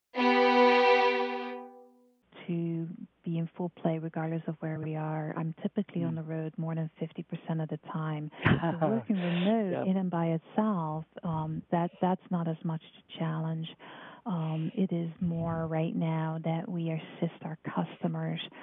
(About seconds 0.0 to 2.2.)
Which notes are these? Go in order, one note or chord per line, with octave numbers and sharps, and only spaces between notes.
B3 G4